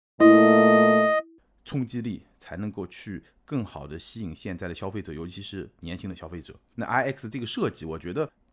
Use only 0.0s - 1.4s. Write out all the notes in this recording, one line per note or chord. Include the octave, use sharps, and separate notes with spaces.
A#2 A3 E4 D#5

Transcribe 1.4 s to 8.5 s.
冲击力才能够去更好的吸引现在的消费者，尤其是年轻的消费者。那 iX 这个设计，我觉得